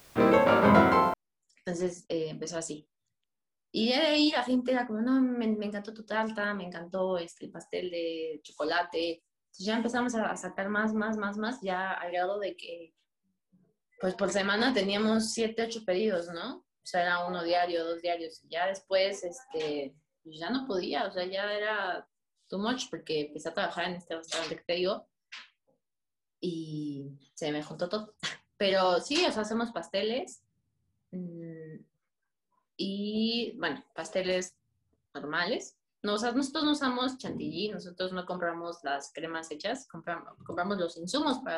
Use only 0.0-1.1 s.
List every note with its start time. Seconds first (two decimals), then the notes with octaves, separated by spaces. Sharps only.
0.16 A#2 D#3 G3 C4 E4
0.32 A4 C5 C#5
0.46 A1 A#3 A#4 D5 F6
0.62 F2 G#2 C3 G3 C5 B5
0.74 E3 F#3 C4 E5 F5 B5
0.92 A4 G5 C6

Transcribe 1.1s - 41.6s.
Entonces eh, empezó así. Y de ahí la gente era como, no, me, me encantó tu tarta, me encantó este, el pastel de chocolate, ya empezamos a sacar más, más, más, más, ya al grado de que, pues por semana teníamos siete, ocho pedidos, ¿no? O sea, era uno diario, dos diarios. Y ya después, este, pues ya no podía, o sea, ya era too much porque empecé a trabajar en este restaurante que te digo y se me juntó todo. Pero sí, o sea, hacemos pasteles mm, y, bueno, pasteles normales, nosotros no usamos chantilly, nosotros no compramos las cremas hechas, compramos, compramos los insumos para